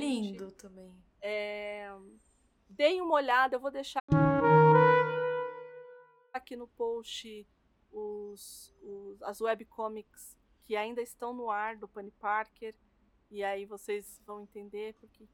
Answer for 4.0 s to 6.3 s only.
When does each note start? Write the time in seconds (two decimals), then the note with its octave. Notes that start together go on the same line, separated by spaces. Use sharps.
4.11 D#3 C#4
4.42 A#4
4.74 B4